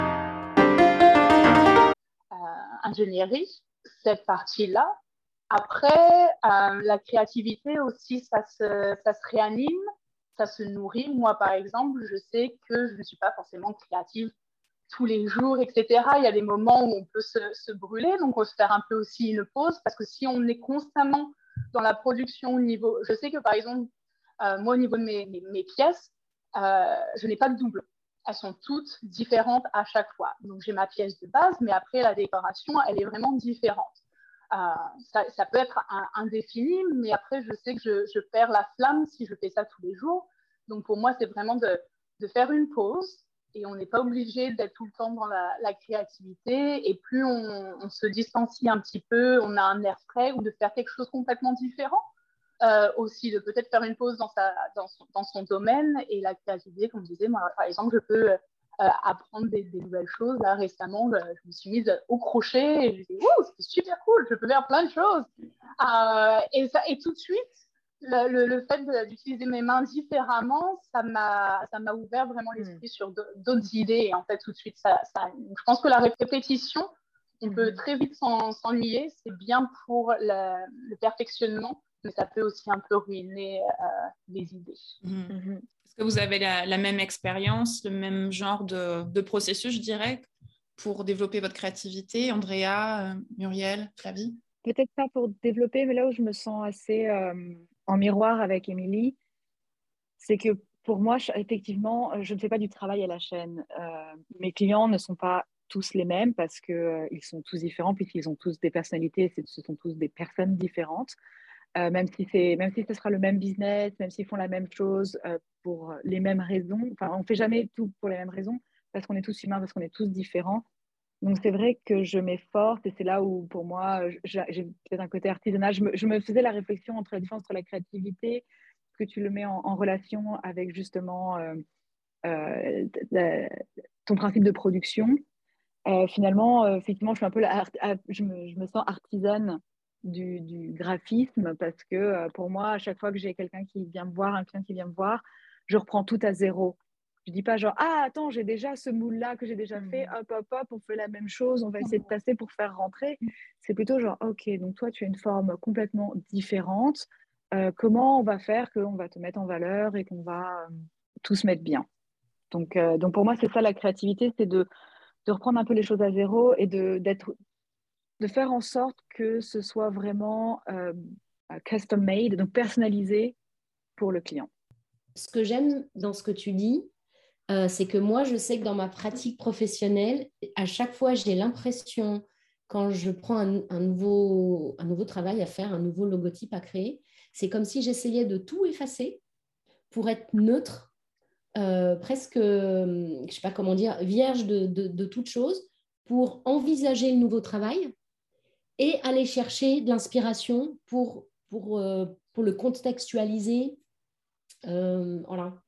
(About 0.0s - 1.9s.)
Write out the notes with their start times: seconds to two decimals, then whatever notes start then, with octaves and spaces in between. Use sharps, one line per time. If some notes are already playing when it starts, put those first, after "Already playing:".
Already playing: F2 C3 D#4
0.57 D3 G3 C4 G4
0.78 F4
1.00 F4
1.15 D4
1.30 D#4
1.44 G2 D#3 A#3 D4
1.55 D#4
1.66 G4
1.76 A#4